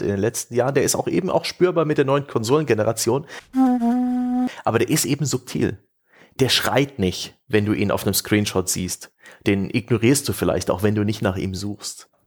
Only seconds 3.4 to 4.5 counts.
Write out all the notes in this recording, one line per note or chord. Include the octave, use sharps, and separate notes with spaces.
C4
B3
A#3
B3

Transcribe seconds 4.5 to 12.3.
aber der ist eben subtil. Der schreit nicht, wenn du ihn auf einem Screenshot siehst. Den ignorierst du vielleicht, auch wenn du nicht nach ihm suchst.